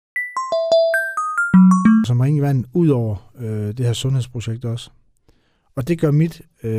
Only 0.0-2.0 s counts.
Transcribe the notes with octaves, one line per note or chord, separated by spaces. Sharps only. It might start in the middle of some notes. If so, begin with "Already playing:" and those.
B6
C6
E5
E5
G6
D#6
F6
F#3
C#6
A3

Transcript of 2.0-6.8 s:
som ring i vand ud over øh, det her sundhedsprojekt også. Og det gør mit øh,